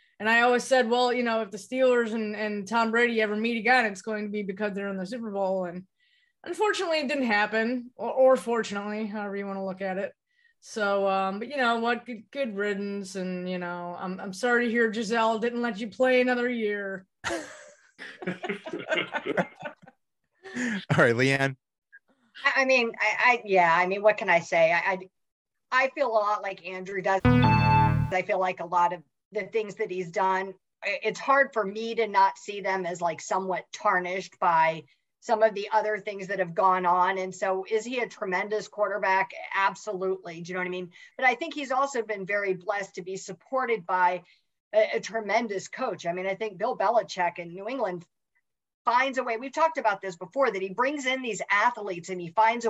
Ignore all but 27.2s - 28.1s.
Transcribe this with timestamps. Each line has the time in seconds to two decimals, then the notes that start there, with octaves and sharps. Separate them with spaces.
27.25 D#1 B3
27.44 G#2 A5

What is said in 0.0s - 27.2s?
and I always said, well, you know, if the Steelers and, and Tom Brady ever meet again, it's going to be because they're in the Super Bowl. And unfortunately, it didn't happen, or, or fortunately, however you want to look at it. So, um, but you know what? Good, good riddance. And, you know, I'm, I'm sorry to hear Gisele didn't let you play another year. All right, LeeAnn. I I mean, I, I yeah, I mean, what can I say? I, I I feel a lot like Andrew does.